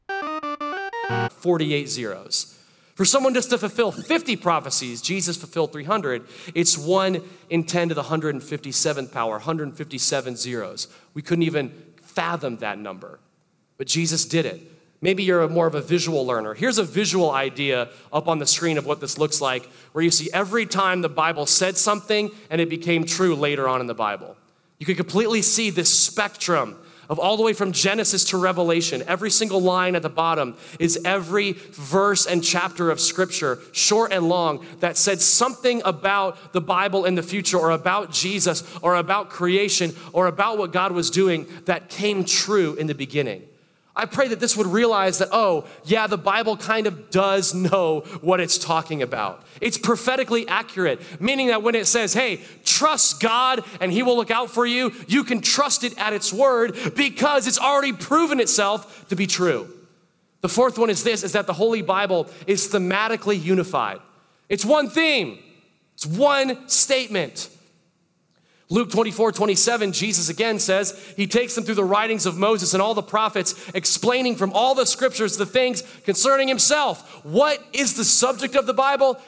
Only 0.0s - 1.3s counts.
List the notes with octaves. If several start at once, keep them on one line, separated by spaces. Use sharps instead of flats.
G4
D4
D#4
D4
D4
F#4
G4
A#4
G4
A#2 G3 F#4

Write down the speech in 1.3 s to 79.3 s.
48 zeros. For someone just to fulfill 50 prophecies, Jesus fulfilled 300, it's one in 10 to the 157th power, 157 zeros. We couldn't even fathom that number. But Jesus did it. Maybe you're more of a visual learner. Here's a visual idea up on the screen of what this looks like, where you see every time the Bible said something and it became true later on in the Bible. You can completely see this spectrum of all the way from Genesis to Revelation. Every single line at the bottom is every verse and chapter of Scripture, short and long, that said something about the Bible in the future or about Jesus or about creation or about what God was doing that came true in the beginning. I pray that this would realize that, oh, yeah, the Bible kind of does know what it's talking about. It's prophetically accurate, meaning that when it says, hey, trust God and He will look out for you, you can trust it at its word because it's already proven itself to be true. The fourth one is this is that the Holy Bible is thematically unified. It's one theme, it's one statement. Luke 24, 27, Jesus again says, He takes them through the writings of Moses and all the prophets, explaining from all the scriptures the things concerning Himself. What is the subject of the Bible?